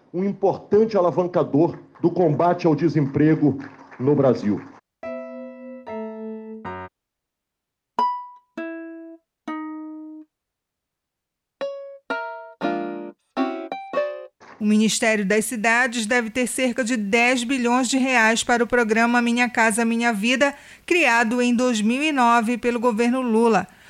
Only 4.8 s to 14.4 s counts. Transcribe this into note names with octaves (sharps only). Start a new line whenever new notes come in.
B3 C5 E5
A3 A4 E5 A#5
F#2 A#5
B5
E4
D#4
C#5
A#4 E5 A#5
F3 G#3 A#3 D4 F4
C4 C#4 E4 F#4 G4
G5
F#4 G#4 C5 D5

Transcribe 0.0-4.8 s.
um importante alavancador do combate ao desemprego no Brasil.